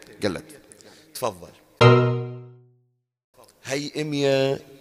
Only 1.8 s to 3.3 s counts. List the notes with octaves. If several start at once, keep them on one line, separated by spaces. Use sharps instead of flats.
B2 A#4 D#5 C6 E6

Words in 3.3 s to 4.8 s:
هي مية